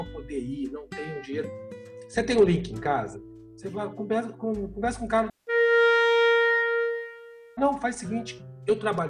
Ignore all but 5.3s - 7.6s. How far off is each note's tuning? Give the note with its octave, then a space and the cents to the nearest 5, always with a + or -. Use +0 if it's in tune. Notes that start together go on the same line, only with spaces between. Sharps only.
A#4 +0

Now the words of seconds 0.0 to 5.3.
poder ir, não tem o dinheiro. Você tem o um link em casa? Você vai, conversa, conversa com o cara: